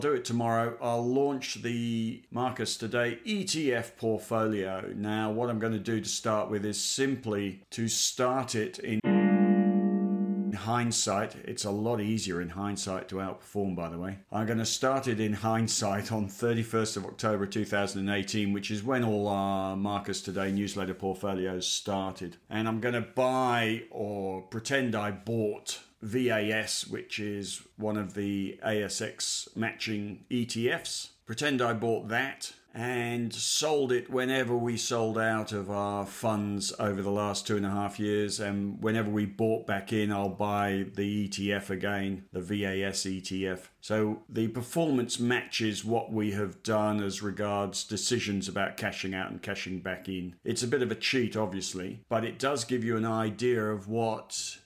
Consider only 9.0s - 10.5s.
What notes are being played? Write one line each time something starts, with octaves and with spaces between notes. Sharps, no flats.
G3 G#3 A#3 D4 F4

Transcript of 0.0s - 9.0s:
do it tomorrow. I'll launch the Marcus Today ETF portfolio. Now, what I'm going to do to start with is simply to start it in